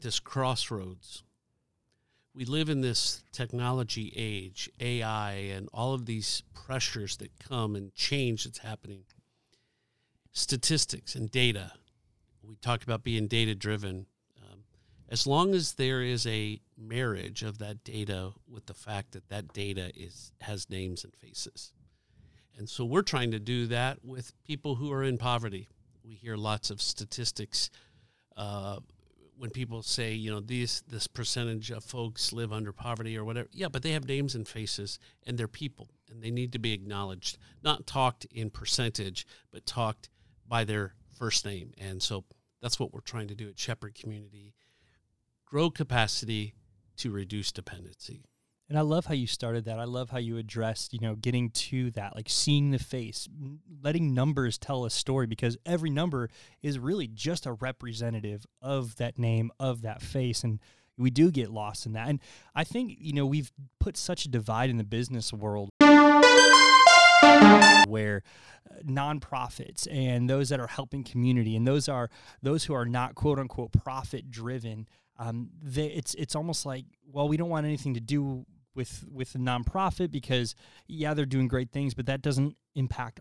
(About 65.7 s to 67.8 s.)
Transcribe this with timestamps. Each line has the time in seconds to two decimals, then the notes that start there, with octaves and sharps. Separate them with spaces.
65.81 D4
66.23 B4
66.37 G6
66.53 C6
66.87 F5
67.23 D4
67.41 G#3
67.62 A5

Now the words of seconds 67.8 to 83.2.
where uh, nonprofits and those that are helping community and those are those who are not quote unquote profit driven um, they, it's it's almost like well we don't want anything to do with with a nonprofit because yeah they're doing great things but that doesn't impact